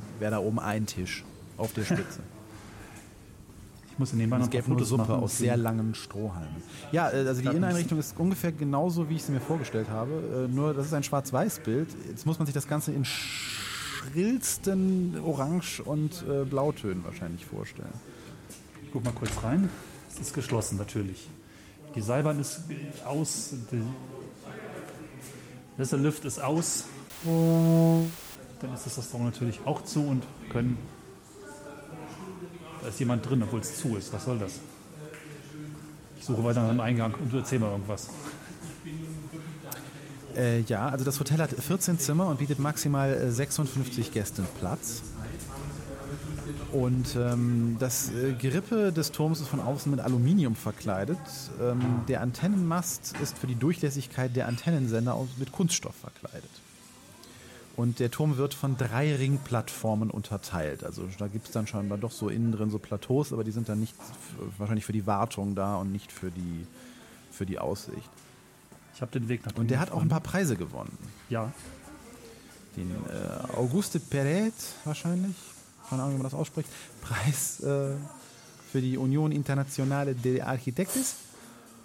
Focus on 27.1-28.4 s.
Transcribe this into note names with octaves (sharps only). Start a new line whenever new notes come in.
E3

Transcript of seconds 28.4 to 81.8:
Dann ist das Restaurant natürlich auch zu und können. Da ist jemand drin, obwohl es zu ist. Was soll das? Ich suche weiter nach dem Eingang und du erzähl mal irgendwas. Äh, ja, also das Hotel hat 14 Zimmer und bietet maximal äh, 56 Gästen Platz. Und ähm, das äh, Gerippe des Turms ist von außen mit Aluminium verkleidet. Ähm, der Antennenmast ist für die Durchlässigkeit der Antennensender mit Kunststoff verkleidet. Und der Turm wird von drei Ringplattformen unterteilt. Also da gibt es dann scheinbar doch so innen drin so Plateaus, aber die sind dann nicht wahrscheinlich für die Wartung da und nicht für die, für die Aussicht. Ich habe den Weg nach Und der hat auch ein paar Preise gewonnen. Ja, Den äh, Auguste Perret wahrscheinlich, keine Ahnung, wie man das ausspricht, Preis äh, für die Union Internationale de Architectes